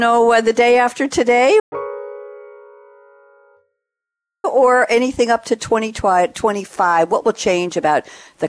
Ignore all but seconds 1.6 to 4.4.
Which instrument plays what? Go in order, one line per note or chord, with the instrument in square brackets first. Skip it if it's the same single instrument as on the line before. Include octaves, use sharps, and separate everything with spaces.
[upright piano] G#4 A#4 B4 C#5 C#6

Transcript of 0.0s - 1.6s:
know, uh, the day after today